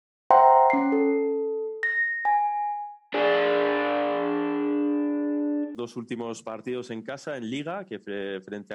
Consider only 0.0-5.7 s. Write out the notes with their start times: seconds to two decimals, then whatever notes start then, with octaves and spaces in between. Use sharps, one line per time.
0.30 C5 E5 F#5 G5 A#5 C6
0.70 C#4 C7
0.92 A4
1.83 A#6
2.25 G#5
3.14 D4 G#4